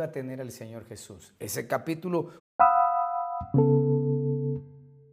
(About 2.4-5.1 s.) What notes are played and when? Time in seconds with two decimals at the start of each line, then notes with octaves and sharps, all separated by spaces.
2.60 F5 F#5 B5 D#6 E6
3.54 C#3 B3 A4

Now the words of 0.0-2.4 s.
a tener el Señor Jesús. Ese capítulo